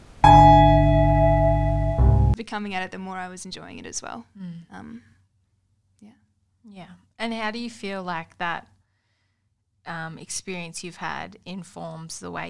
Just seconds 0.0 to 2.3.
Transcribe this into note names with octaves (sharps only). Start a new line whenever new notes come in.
G#1 D3 E5 G#5
C2 G#2